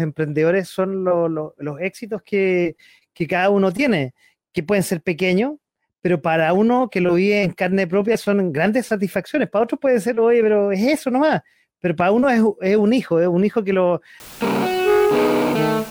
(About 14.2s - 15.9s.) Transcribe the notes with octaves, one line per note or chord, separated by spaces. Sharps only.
C#3 G3 A#3
F#4
G#4
D3 B3 D#4
D#3 A3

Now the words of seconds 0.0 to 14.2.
emprendedores son los éxitos que, que, cada uno tiene, que pueden ser pequeños, pero para uno que lo vive en carne propia son grandes satisfacciones. Para otros puede ser, oye, pero es eso nomás. Pero para uno es, un hijo, es un hijo que lo,